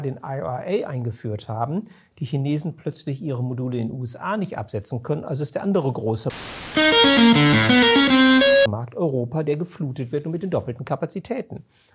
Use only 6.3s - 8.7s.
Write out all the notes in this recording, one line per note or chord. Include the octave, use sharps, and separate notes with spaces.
D#4
A#4
C#4
A#3
D3
A2
B3
A#4
C#4
C4
C#5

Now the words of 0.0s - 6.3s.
den IRA eingeführt haben. Die Chinesen plötzlich ihre Module in den USA nicht absetzen können. Also ist der andere große